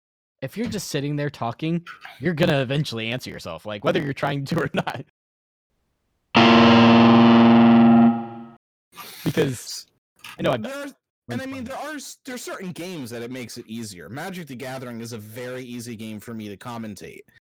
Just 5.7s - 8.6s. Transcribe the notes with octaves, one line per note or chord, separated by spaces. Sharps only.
A#3 E4 F4 A#4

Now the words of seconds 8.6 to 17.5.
because i know i There are, and I mean, there are there are certain games that it makes it easier. Magic the Gathering is a very easy game for me to commentate